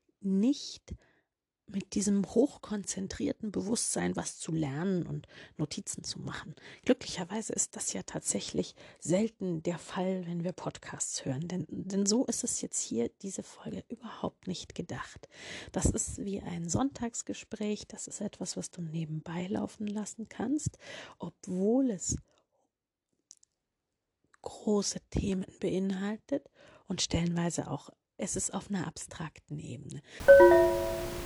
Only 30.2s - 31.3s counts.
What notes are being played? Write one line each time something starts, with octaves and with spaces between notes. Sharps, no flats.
C#5
F4
E5